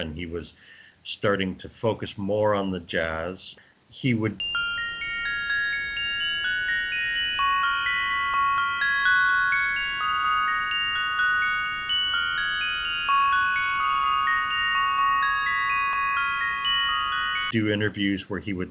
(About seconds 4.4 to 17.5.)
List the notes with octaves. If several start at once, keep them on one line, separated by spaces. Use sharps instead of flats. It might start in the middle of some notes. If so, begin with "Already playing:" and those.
Already playing: F7
F6
A#6
C#7
G#6
G#6
C#7
F7
F#7
F#6
A#6
D#7
F#7
C#6
F6
B6
B6
C#6
F6
G#6
F#6
F#6
C#7
F7
D#6
D#6
A#6
F7
F#6
F#6
C#7
F7
F#7
F6
G#6
D#7
F7
C#6
F#6
C#7
D#6
D#6
A#6
F7
C#6
C#6
G#6
B6
D#7
C#6
F6
A#6
F#7
D#6
F#6
C#7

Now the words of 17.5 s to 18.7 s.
do interviews where he would